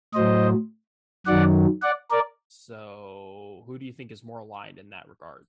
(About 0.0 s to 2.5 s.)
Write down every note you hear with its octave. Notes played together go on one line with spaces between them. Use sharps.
A2 F#3 C5 D#5
F#2 D#3 F#3 D5 F#5
D5 F#5
A#4 D5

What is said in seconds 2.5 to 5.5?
So, who do you think is more aligned in that regard?